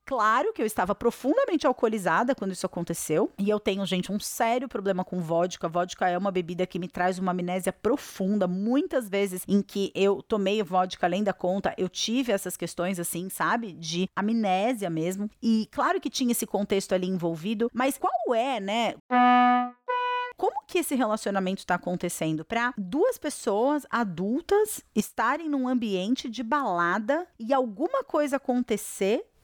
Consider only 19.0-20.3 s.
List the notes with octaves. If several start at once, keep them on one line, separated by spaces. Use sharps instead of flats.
B3
B4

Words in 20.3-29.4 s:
Como que esse relacionamento está acontecendo? Para duas pessoas adultas estarem num ambiente de balada e alguma coisa acontecer